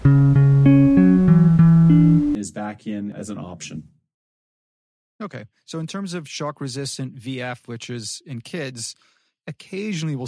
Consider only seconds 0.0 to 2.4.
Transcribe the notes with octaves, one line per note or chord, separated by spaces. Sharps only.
C#3
C#3
C#4
F#3
E3
E3
D4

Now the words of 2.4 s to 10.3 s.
is back in as an option. Okay. So, in terms of shock resistant VF, which is in kids, occasionally we'll